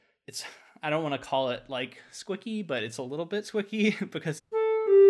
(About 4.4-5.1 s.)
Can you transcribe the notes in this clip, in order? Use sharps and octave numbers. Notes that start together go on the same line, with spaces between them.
A4
G4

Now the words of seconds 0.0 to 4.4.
it's I don't want to call it like squicky, but it's a little bit squicky because